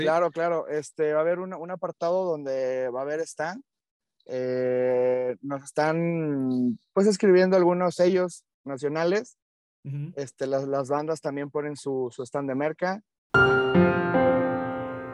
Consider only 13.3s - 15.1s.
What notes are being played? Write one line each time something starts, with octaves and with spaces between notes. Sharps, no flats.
C3 F6
F3
C4